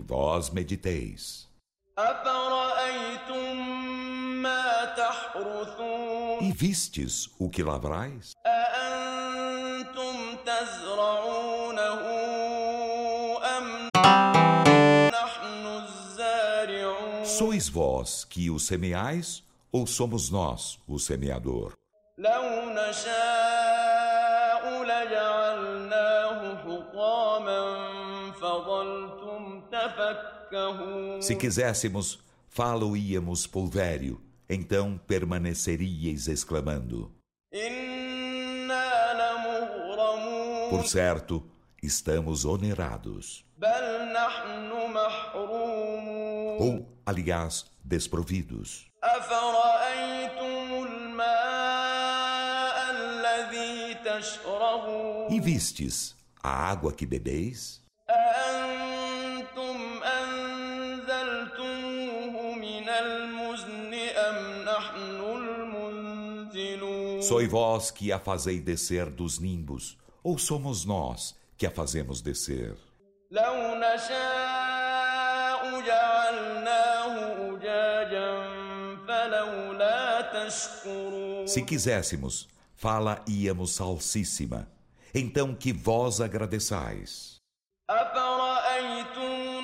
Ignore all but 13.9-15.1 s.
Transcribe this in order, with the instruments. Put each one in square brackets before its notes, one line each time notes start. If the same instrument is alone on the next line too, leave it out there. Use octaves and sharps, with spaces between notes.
[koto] F#3
[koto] G3 [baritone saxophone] C4
[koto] E3 [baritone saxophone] C4
[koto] D3 [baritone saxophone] D4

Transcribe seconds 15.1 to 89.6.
نحن الزارعون Sois vós que o semeais ou somos nós o semeador? لو نشاء لجعلناه حطاما فظلتم تفكهون Se quiséssemos, falo-íamos pulvério, então permaneceríeis exclamando: Por certo, estamos onerados. Ou, aliás, desprovidos. E vistes a água que bebeis? Sois vós que a fazei descer dos nimbos, ou somos nós que a fazemos descer? لو نشاء جعلناه أجاجا فلولا تشكرون Se quiséssemos, fala íamos salsíssima. Então que vós agradeçais. أفرأيتم